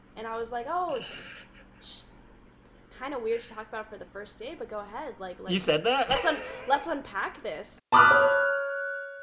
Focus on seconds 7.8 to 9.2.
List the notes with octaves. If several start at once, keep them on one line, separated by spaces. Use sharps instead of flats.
A5 B5 D6 D#6 F6 F#6
C#5